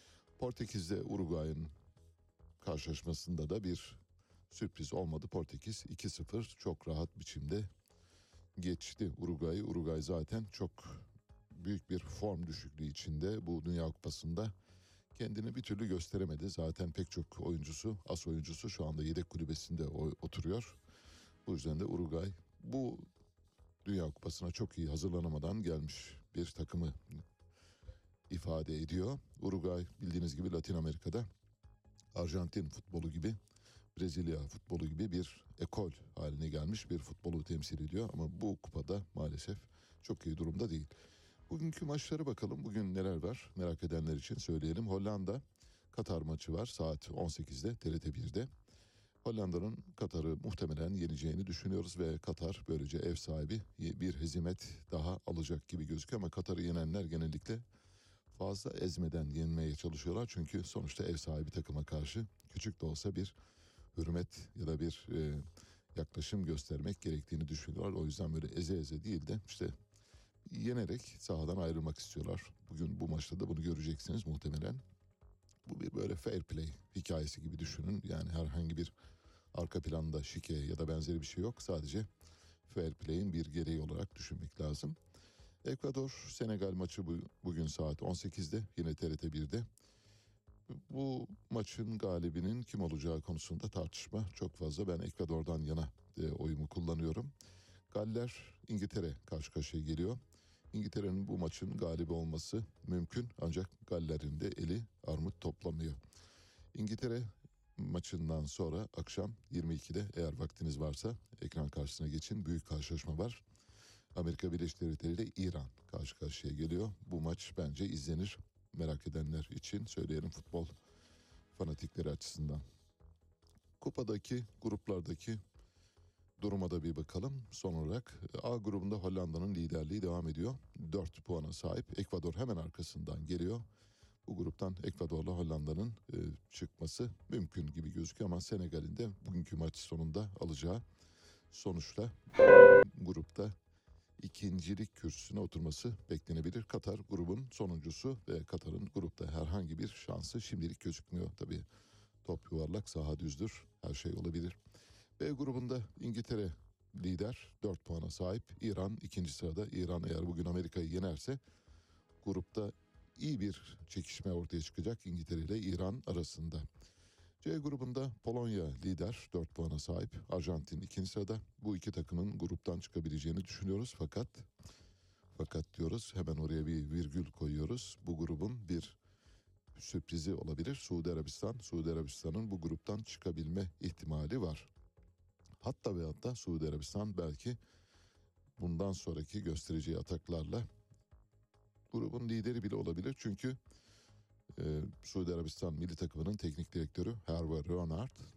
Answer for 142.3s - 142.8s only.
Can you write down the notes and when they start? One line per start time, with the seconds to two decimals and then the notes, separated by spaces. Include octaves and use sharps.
142.39 C5
142.48 B4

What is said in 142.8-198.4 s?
grupta ikincilik kürsüsüne oturması beklenebilir. Katar grubun sonuncusu ve Katar'ın grupta herhangi bir şansı şimdilik gözükmüyor. Tabii top yuvarlak saha düzdür her şey olabilir. B grubunda İngiltere lider 4 puana sahip. İran ikinci sırada. İran eğer bugün Amerika'yı yenerse grupta iyi bir çekişme ortaya çıkacak İngiltere ile İran arasında. C grubunda Polonya lider 4 puana sahip. Arjantin ikinci sırada. Bu iki takımın gruptan çıkabileceğini düşünüyoruz fakat fakat diyoruz hemen oraya bir virgül koyuyoruz. Bu grubun bir sürprizi olabilir. Suudi Arabistan, Suudi Arabistan'ın bu gruptan çıkabilme ihtimali var. Hatta ve hatta Suudi Arabistan belki bundan sonraki göstereceği ataklarla grubun lideri bile olabilir. Çünkü e, Suudi Arabistan milli takımının teknik direktörü Hervé Renard,